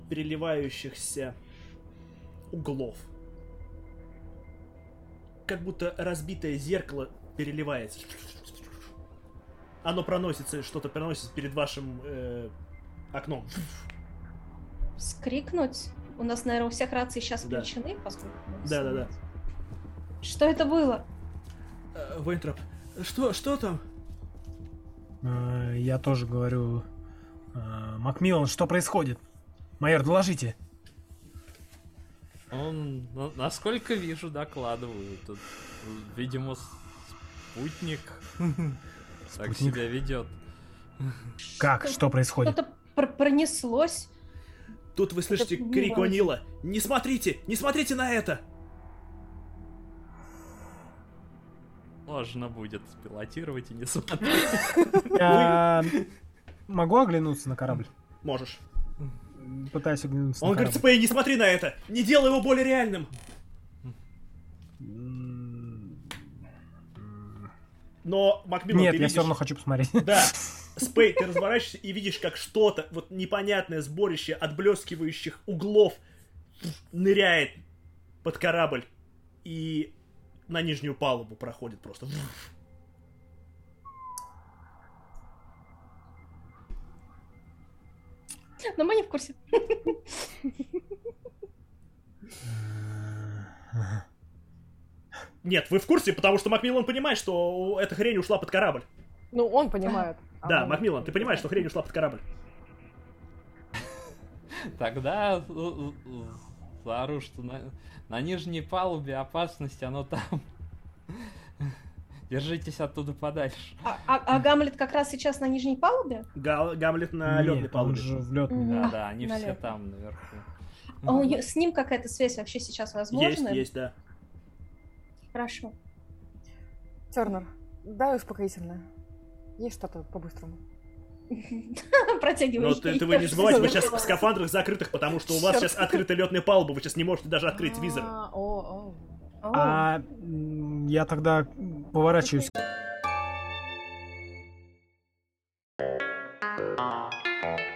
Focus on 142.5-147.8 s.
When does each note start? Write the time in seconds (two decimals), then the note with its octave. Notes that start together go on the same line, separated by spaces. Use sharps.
142.55 C#5 D5 F5 G6
143.03 F2 G#5 A5 D6 C#7
145.79 C2
146.00 C#4
146.42 G#3
146.58 G1
146.78 B2
146.91 A#2
147.12 G#5
147.25 F4
147.43 E2
147.58 A4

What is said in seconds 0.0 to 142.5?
переливающихся углов. Как будто разбитое зеркало переливается. Оно проносится, что-то проносится перед вашим э, окном. Скрикнуть? У нас, наверное, у всех рации сейчас Да. включены, поскольку... Да, да, да. Что это было? Э, Вейнтроп, что, что там? Э, Я тоже говорю, э, Макмиллан, что происходит? Майор, доложите. Он, на- насколько вижу, докладываю. Тут, видимо, спутник так Спутник. себя ведет. Как? Что происходит? Что-то пр- пронеслось. Тут вы слышите Это крик не О'Нила. Не смотрите! Не смотрите на это! Можно будет пилотировать и не смотреть. Я могу оглянуться на корабль? Можешь. Пытаюсь оглянуться Он на говорит, корабль. Спэй, не смотри на это! Не делай его более реальным! Но, Макмиллан, Нет, ты я видишь... все равно хочу посмотреть. Да. Спей, ты разворачиваешься и видишь, как что-то, вот непонятное сборище отблескивающих углов ныряет под корабль и на нижнюю палубу проходит просто. Но мы не в курсе. Нет, вы в курсе, потому что Макмиллан понимает, что эта хрень ушла под корабль. Ну, он понимает. а Да, мы- Макмиллан, ты понимаешь, что хрень ушла под корабль. Тогда заору, что на, на нижней палубе опасность, оно там. Держитесь оттуда подальше. А, а- а Гамлет как раз сейчас на нижней палубе? Гал- Гамлет на летной Нет, он палубе. же в летный. Мгм. Да, да, они все налево. там наверху. А у с ним какая-то связь вообще сейчас возможна? Есть, есть, да. Хорошо. Тернер, дай успокоительное. Есть что-то по-быстрому? Протягиваю. Но ты, ты вы не забывайте, вы сейчас в скафандрах закрытых, потому что у вас сейчас открыта летная палуба, вы сейчас не можете даже открыть визор. А. О, А я тогда поворачиваюсь